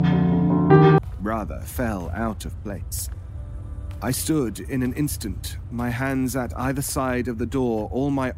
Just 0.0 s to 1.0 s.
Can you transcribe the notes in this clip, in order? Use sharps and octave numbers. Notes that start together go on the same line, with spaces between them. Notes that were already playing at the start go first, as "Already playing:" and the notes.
Already playing: F2 D3
D2
D2
D2
D#3 G4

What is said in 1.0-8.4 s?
rather fell out of place. I stood in an instant, my hands at either side of the door, all my